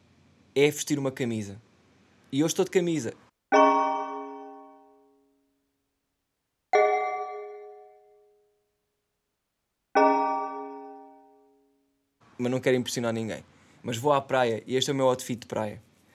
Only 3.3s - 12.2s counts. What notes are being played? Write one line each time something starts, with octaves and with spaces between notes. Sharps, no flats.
C#4 G#4 D#5 A#5 C#6
G#4 D#5 F#5
C#4 G#4 D#5 A#5